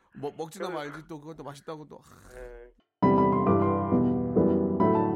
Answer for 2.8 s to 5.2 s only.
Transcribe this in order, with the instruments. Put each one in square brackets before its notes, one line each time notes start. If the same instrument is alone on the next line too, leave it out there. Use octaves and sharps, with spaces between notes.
[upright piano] E2 C3 G3 B5
B5
C6
G2 E3 G3 D6
C6
E2 B2 G3
F#2 E3 G3 B3
A2 F#3 A3 B5
A5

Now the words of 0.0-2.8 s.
먹 먹지나 그래서- 말지 또 그것도 맛있다고 또 하, 예.